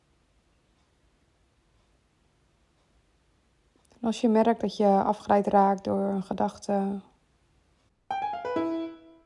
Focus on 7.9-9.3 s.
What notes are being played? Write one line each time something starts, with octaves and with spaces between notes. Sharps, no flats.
G5
G#5
F5
B4
E4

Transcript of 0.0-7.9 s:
Als je merkt dat je afgeleid raakt door een gedachte,